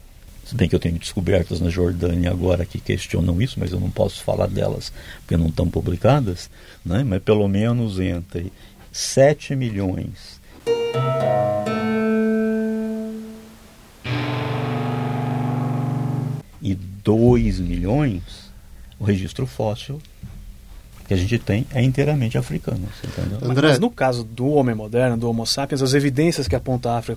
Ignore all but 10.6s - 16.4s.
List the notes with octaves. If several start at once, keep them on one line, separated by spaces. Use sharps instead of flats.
A#4
C3
G#2
A3
B2 D3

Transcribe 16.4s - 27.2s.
e 2 milhões, o registro fóssil que a gente tem é inteiramente africano. André... Mas no caso do homem moderno, do Homo sapiens, as evidências que apontam a África